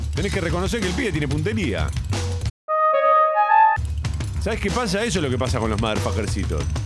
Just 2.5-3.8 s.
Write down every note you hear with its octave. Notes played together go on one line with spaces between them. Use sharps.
D#5
C#5
D#5
G#5
A5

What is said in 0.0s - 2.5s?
Tenés que reconocer que el pibe tiene puntería.